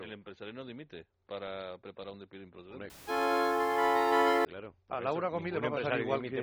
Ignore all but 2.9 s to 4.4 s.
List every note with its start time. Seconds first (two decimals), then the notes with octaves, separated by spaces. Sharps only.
3.07 C#4 F4 A4 G#5
3.60 C6
3.78 B5
3.95 A#5
4.11 B5
4.26 C6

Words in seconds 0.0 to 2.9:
El empresario no dimite para preparar un despido improcedente.